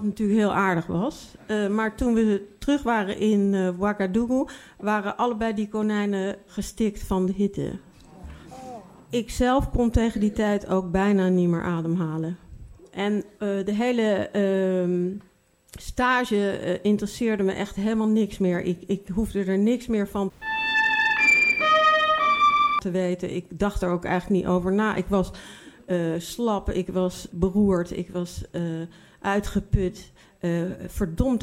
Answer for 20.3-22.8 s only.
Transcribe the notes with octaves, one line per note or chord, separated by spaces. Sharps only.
A5
D7
D#5
D6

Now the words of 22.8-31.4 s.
te weten. Ik dacht er ook eigenlijk niet over na. Ik was slap, ik was beroerd, ik was uitgeput. Uh, verdomd